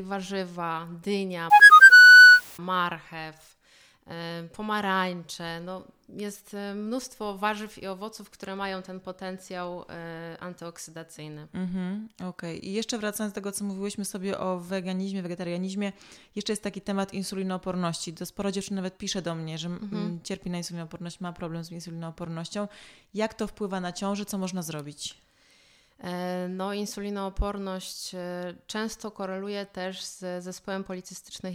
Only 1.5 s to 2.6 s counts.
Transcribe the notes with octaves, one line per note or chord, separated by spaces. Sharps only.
G#5
G#6
D#6
G6
F#6